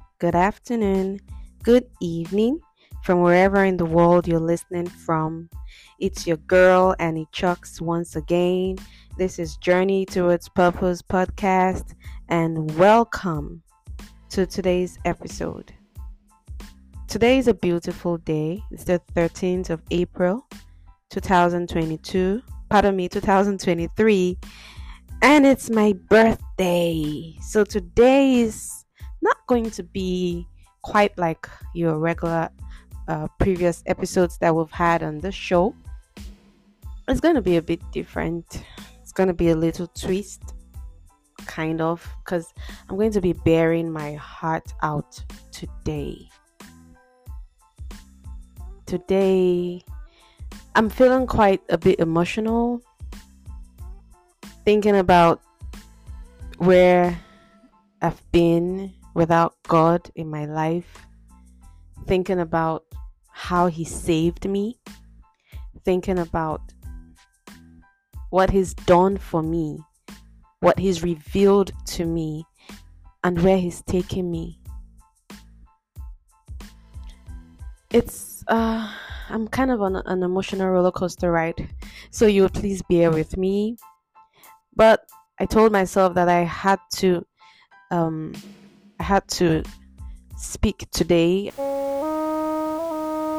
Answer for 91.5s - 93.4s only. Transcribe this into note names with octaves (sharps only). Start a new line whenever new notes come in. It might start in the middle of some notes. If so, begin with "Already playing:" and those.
C#4
D#4
E4
D#4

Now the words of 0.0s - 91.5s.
good afternoon, good evening from wherever in the world you're listening from. It's your girl Annie Chucks once again. This is Journey Towards Purpose podcast, and welcome to today's episode. Today is a beautiful day. It's the 13th of April, 2022. Pardon me, 2023 and it's my birthday. So today is not going to be quite like your regular uh, previous episodes that we've had on the show. It's going to be a bit different. It's going to be a little twist, kind of, because I'm going to be baring my heart out today. Today, I'm feeling quite a bit emotional thinking about where I've been without God in my life, thinking about how He saved me, thinking about what He's done for me, what He's revealed to me, and where He's taken me. It's, uh, I'm kind of on an emotional roller coaster ride, so you please bear with me but I told myself that I had to um, I had to speak today.